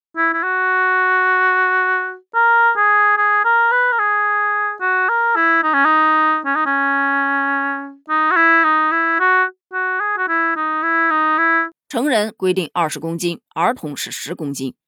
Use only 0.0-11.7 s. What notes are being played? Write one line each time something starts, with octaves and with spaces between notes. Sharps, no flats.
E4
E4
F#4
A#4
G#4
G#4
A#4
B4
A#4
G#4
F#4
A#4
E4
D#4
C#4
D#4
C#4
D#4
C#4
D#4
F#4
E4
D#4
E4
F#4
F#4
G#4
F#4
E4
D#4
E4
D#4
E4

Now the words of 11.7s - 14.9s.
成人规定二十公斤，儿童是十公斤。